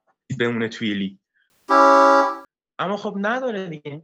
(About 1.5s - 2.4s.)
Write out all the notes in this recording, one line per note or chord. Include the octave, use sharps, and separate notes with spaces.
C#4 E4 G4